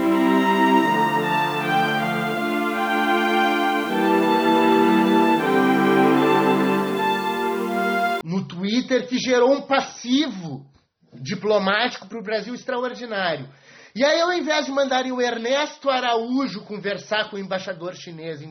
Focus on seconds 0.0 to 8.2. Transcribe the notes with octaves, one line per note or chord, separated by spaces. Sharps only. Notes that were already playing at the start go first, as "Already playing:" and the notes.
Already playing: G3 C4 E4
A#5
D3 F3 A3
A5
G5
F5
A3 D4 F4
G5
E3 G3 A#3 A5
A5
D3 G3 C4 E4 G5
A5
A5
G3 A#3 F4 A5
F5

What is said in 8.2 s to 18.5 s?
no Twitter que gerou um passivo diplomático para o Brasil extraordinário. E aí, ao invés de mandarem o Ernesto Araújo conversar com o embaixador chinês em